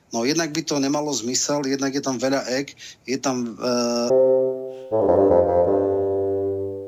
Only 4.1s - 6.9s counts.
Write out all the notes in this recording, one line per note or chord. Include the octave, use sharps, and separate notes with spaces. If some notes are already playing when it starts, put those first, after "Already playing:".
Already playing: C3
A2
G2
F2
G2
F2
F2
G2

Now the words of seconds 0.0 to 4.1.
No jednak by to nemalo zmysel, jednak je tam veľa ek, je tam e,